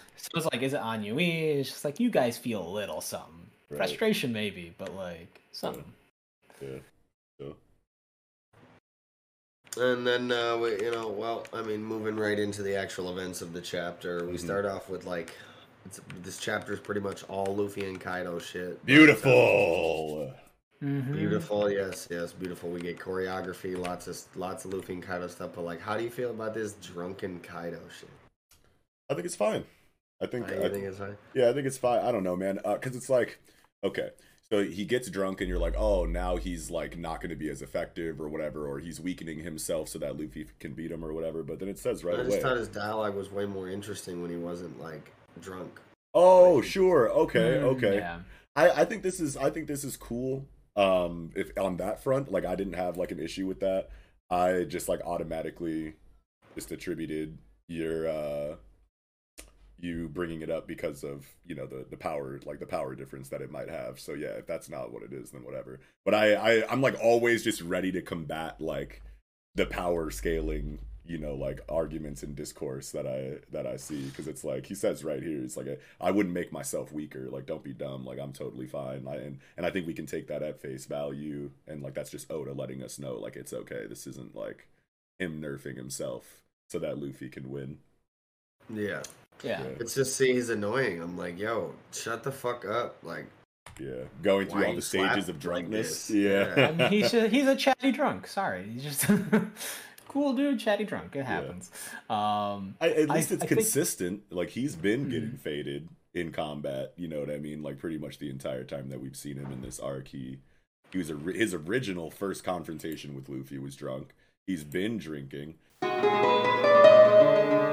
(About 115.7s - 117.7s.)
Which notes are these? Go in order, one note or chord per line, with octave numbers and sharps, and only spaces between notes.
G#3 F#4
A#2 G#4
G#3
B4
A#2
G#3 B4
A#2 D5
G#3
D#5
A#2
G#3
D3
G#3
D3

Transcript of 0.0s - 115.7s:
So it's like, is it ennui? It's just like you guys feel a little something, Right. frustration maybe, but like something. yeah. So And then, uh, we, you know, well, I mean, moving right into the actual events of the chapter, we Mhm. start off with like, it's, this chapter is pretty much all Luffy and Kaido shit. beautiful. Mhm. Beautiful, yes, yes, beautiful. We get choreography, lots of lots of Luffy and Kaido stuff. But like, how do you feel about this drunken Kaido shit? I think it's fine. I think, Uh, I, think it's fine? yeah, I think it's fine. I don't know, man, because it's like, okay, so he gets drunk and you're like, oh, now he's like not going to be as effective or whatever, or he's weakening himself so that Luffy can beat him or whatever. But then it says right I just away, thought his dialogue was way more interesting when he wasn't like drunk. oh, sure, okay, Mm, okay. Yeah. I, I think this is I think this is cool. Um, if on that front, like I didn't have like an issue with that. I just like automatically just attributed your uh you bringing it up because of you know the the power like the power difference that it might have. So yeah, if that's not what it is, then whatever. But I, I I'm like always just ready to combat like the power scaling you know like arguments and discourse that i that i see because it's like he says right here it's like a, I wouldn't make myself weaker like don't be dumb like i'm totally fine I, and and i think we can take that at face value and like that's just oda letting us know like it's okay this isn't like him nerfing himself so that luffy can win Yeah. Yeah. It's just see he's annoying. I'm like, yo, shut the fuck up. Like yeah going through Why all the stages of drunkenness this? yeah, Yeah. I mean, he's a, he's a chatty drunk. Sorry, he's just cool dude, chatty drunk. It happens. Um, I, at I- least it's I think- consistent. Like he's been Mhm. getting faded in combat. You know what I mean? Like pretty much the entire time that we've seen him in this arc, he he was a, his original first confrontation with Luffy was drunk. He's been drinking,